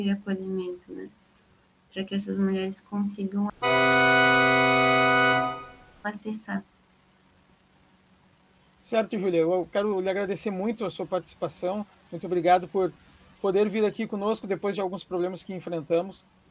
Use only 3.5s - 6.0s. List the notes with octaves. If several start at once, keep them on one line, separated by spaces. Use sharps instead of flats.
C3 B4 F#5 B5 D#6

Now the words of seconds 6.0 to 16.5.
acessar. Certo, Júlia, eu quero lhe agradecer muito a sua participação, muito obrigado por poder vir aqui conosco depois de alguns problemas que enfrentamos.